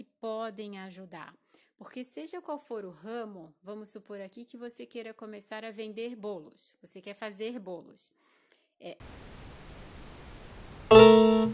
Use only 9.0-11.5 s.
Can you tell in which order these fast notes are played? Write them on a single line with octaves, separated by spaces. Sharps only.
A3 A4 A#4